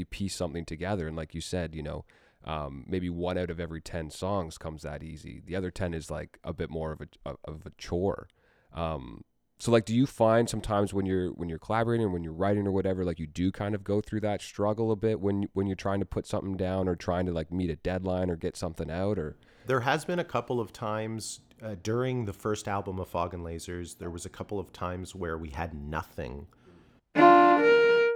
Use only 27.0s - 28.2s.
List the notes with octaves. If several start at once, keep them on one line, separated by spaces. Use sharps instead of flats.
D4 F4
A#4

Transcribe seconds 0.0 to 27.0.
piece something together. And like you said, you know, um, maybe one out of every ten songs comes that easy. The other ten is like a bit more of a of a chore. Um, so like, do you find sometimes when you're when you're collaborating or when you're writing or whatever, like you do kind of go through that struggle a bit when when you're trying to put something down or trying to like meet a deadline or get something out or There has been a couple of times uh, during the first album of Fog and Lasers. There was a couple of times where we had nothing.